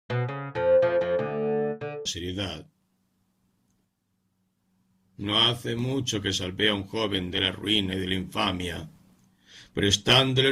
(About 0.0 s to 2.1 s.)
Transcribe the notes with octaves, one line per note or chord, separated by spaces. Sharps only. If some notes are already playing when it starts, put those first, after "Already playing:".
B2
C#3
F2 F3
F2 F3
F2 F3
D2 D3
D3